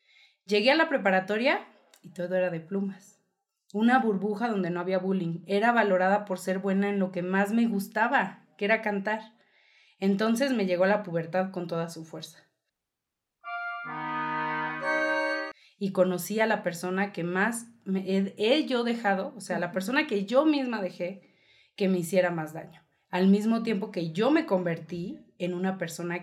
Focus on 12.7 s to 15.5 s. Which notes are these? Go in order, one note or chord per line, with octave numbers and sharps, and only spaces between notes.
F5 D6
D#3 B3
D#4 G4 C#5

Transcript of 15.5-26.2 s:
y conocí a la persona que más me he, yo dejado, o sea, la persona que yo misma dejé que me hiciera más daño, al mismo tiempo que yo me convertí en una persona